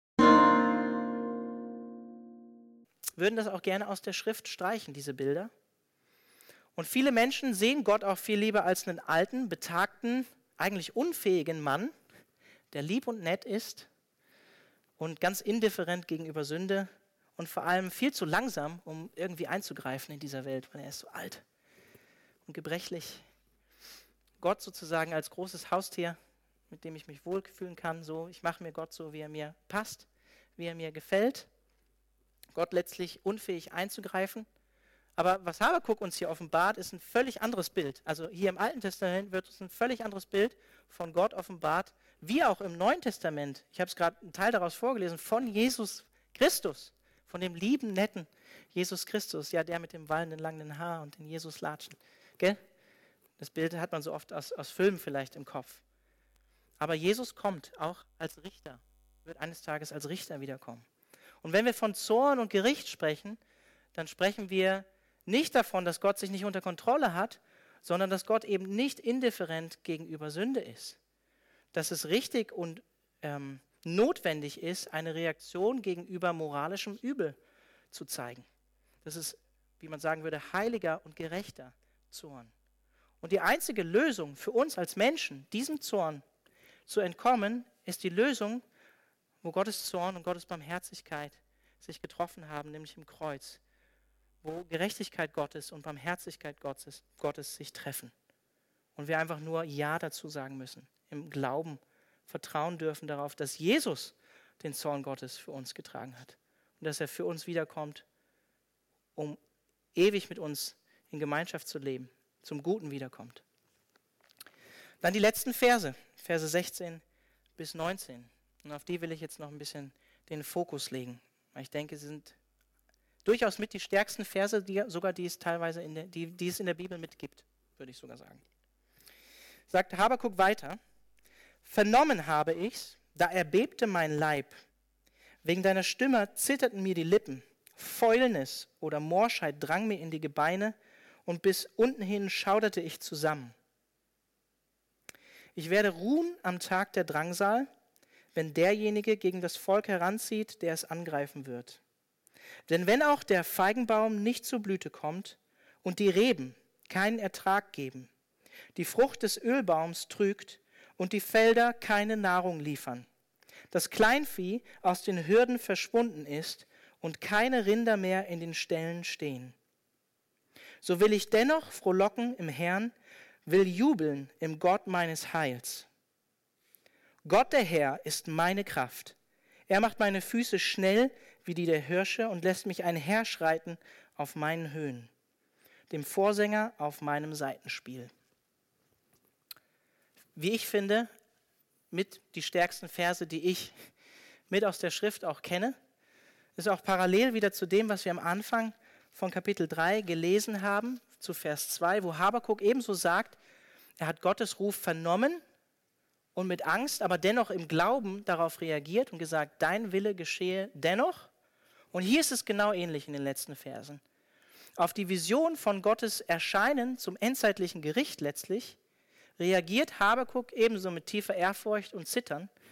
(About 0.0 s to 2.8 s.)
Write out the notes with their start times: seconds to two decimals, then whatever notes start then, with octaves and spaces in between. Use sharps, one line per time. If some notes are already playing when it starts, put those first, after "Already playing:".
0.19 A#3 C4 D4 D#4 F4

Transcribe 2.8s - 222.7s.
würden das auch gerne aus der Schrift streichen, diese Bilder. Und viele Menschen sehen Gott auch viel lieber als einen alten, betagten, eigentlich unfähigen Mann, der lieb und nett ist und ganz indifferent gegenüber Sünde und vor allem viel zu langsam, um irgendwie einzugreifen in dieser Welt, weil er ist so alt und gebrechlich. Gott sozusagen als großes Haustier, mit dem ich mich wohlfühlen kann, so ich mache mir Gott so, wie er mir passt, wie er mir gefällt. Gott letztlich unfähig einzugreifen aber was Habakuk uns hier offenbart, ist ein völlig anderes Bild. Also hier im Alten Testament wird uns ein völlig anderes Bild von Gott offenbart, wie auch im Neuen Testament. Ich habe es gerade einen Teil daraus vorgelesen, von Jesus Christus, von dem lieben, netten Jesus Christus, ja, der mit dem wallenden, langen Haar und den Jesus-Latschen. Gell? Das Bild hat man so oft aus, aus Filmen vielleicht im Kopf. Aber Jesus kommt auch als Richter, wird eines Tages als Richter wiederkommen. Und wenn wir von Zorn und Gericht sprechen, dann sprechen wir nicht davon, dass Gott sich nicht unter Kontrolle hat, sondern dass Gott eben nicht indifferent gegenüber Sünde ist. Dass es richtig und ähm, notwendig ist, eine Reaktion gegenüber moralischem Übel zu zeigen. Das ist, wie man sagen würde, heiliger und gerechter Zorn. Und die einzige Lösung für uns als Menschen, diesem Zorn zu entkommen, ist die Lösung, wo Gottes Zorn und Gottes Barmherzigkeit sich getroffen haben, nämlich im Kreuz wo Gerechtigkeit Gottes und Barmherzigkeit Gottes, Gottes sich treffen. Und wir einfach nur Ja dazu sagen müssen, im Glauben vertrauen dürfen darauf, dass Jesus den Zorn Gottes für uns getragen hat und dass er für uns wiederkommt, um ewig mit uns in Gemeinschaft zu leben, zum Guten wiederkommt. Dann die letzten Verse, Verse 16 bis 19. Und auf die will ich jetzt noch ein bisschen den Fokus legen, ich denke, sie sind durchaus mit die stärksten Verse, die sogar die es teilweise in der, die, die es in der Bibel mitgibt, würde ich sogar sagen. Sagt Habakuk weiter, vernommen habe ich's, da erbebte mein Leib. Wegen deiner Stimme zitterten mir die Lippen. Fäulnis oder Morschheit drang mir in die Gebeine und bis unten hin schauderte ich zusammen. Ich werde ruhen am Tag der Drangsal, wenn derjenige gegen das Volk heranzieht, der es angreifen wird. Denn wenn auch der Feigenbaum nicht zur Blüte kommt und die Reben keinen Ertrag geben, die Frucht des Ölbaums trügt und die Felder keine Nahrung liefern. Das Kleinvieh aus den Hürden verschwunden ist und keine Rinder mehr in den Ställen stehen. So will ich dennoch frohlocken im Herrn, will jubeln im Gott meines Heils. Gott der Herr ist meine Kraft. Er macht meine Füße schnell wie die der Hirsche und lässt mich einherschreiten auf meinen Höhen, dem Vorsänger auf meinem Seitenspiel. Wie ich finde, mit die stärksten Verse, die ich mit aus der Schrift auch kenne. Ist auch parallel wieder zu dem, was wir am Anfang von Kapitel 3 gelesen haben, zu Vers 2, wo Habakuk ebenso sagt, er hat Gottes Ruf vernommen und mit Angst, aber dennoch im Glauben darauf reagiert und gesagt, dein Wille geschehe dennoch. Und hier ist es genau ähnlich in den letzten Versen. Auf die Vision von Gottes Erscheinen zum endzeitlichen Gericht letztlich reagiert Habakuk ebenso mit tiefer Ehrfurcht und Zittern,